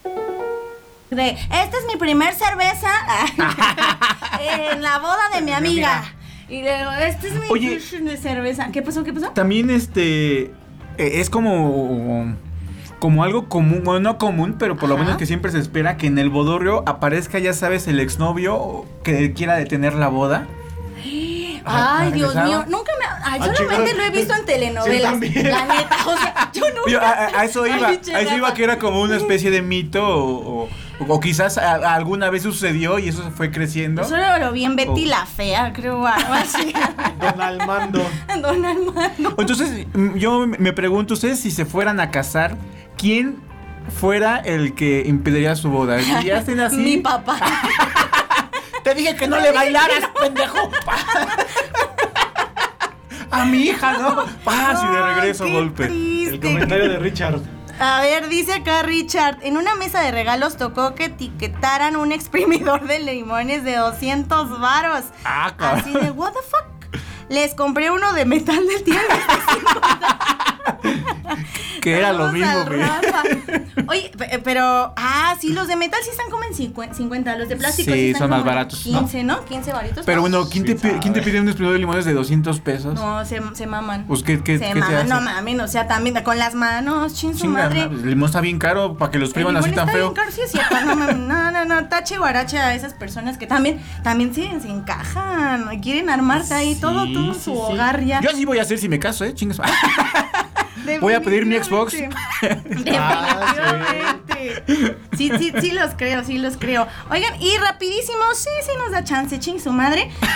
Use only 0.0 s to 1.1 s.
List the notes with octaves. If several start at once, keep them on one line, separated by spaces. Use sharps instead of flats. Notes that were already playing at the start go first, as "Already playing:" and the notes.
F#4
A4
F#4
A#4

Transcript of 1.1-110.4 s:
de, esta es mi primer cerveza en la boda de mi amiga. Y luego, esta es mi Oye. de cerveza. ¿Qué pasó? ¿Qué pasó? También este eh, es como como algo común, bueno, no común, pero por lo Ajá. menos que siempre se espera que en el bodorrio aparezca, ya sabes, el exnovio que quiera detener la boda. Ay, ¿me Dios mío, nunca me. Ay, Ah, solamente lo he visto en telenovelas. la neta, o sea, yo nunca. Yo, a, a- a eso iba, Ay, a eso iba que era como una especie de mito o, o- o quizás a- alguna vez sucedió y eso fue creciendo. Yo Solo lo vi en Betty Oh. la Fea, creo, algo así. Don Almando. Don Armando. Entonces, yo me pregunto, ustedes si se fueran a casar, ¿quién fuera el que impediría su boda? Si ya estén así. Mi papá. Te dije que no le bailaras, pendejo. A mi hija, ¿no? Paz y de regreso golpe. El comentario de Richard. A ver, dice acá Richard, en una mesa de regalos tocó que etiquetaran un exprimidor de limones de 200 varos. Ah, cabrón. Así de, what the fuck. Les compré uno de metal del tianguis. Que era lo mismo, al güey. Rafa. Oye, pe- pero, ah, sí, los de metal sí están como en 50, 50, los de plástico Sí, están son más baratos, 15, ¿no? 15 varitos. Pero bueno, ¿quién, Sí, te, pide, ¿quién te sabe. pide un exprimidor de limones de 200 pesos? No, se, se maman. Pues, ¿qué- qué- se qué se maman, no mames, o sea, también con las manos, chin su madre. no, el limón está bien caro para que los privan así tan está feo. bien caro, sí cierto, no, no, no, no, tache guarache a esas personas que también, también se, se encajan, quieren armarse ahí todo, Sí, todo sí, su sí. hogar ya. Yo así voy a hacer si me caso, ¿eh? Chingas. Voy a pedir mi Xbox. Definitivamente. Sí, sí, sí los creo, sí los creo. Oigan, y rapidísimo, sí, sí nos da chance, ching su madre.